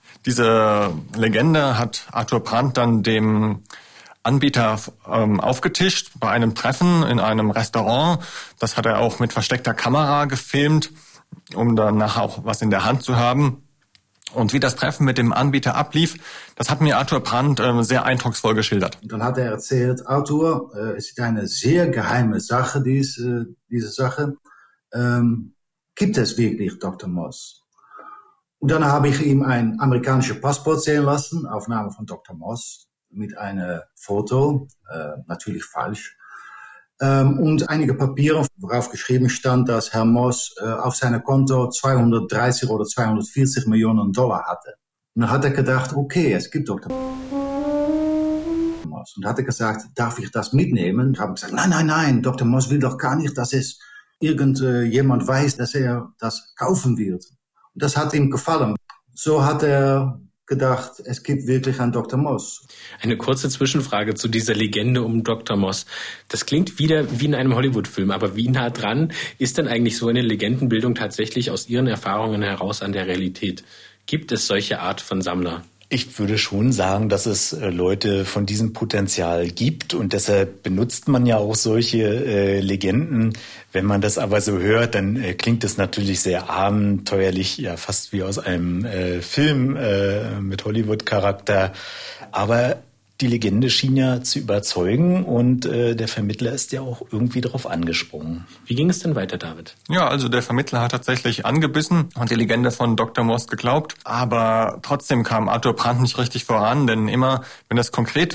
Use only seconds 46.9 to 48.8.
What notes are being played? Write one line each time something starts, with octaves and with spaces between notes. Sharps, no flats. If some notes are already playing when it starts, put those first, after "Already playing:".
Already playing: C4
C#4
D4
D#4
E4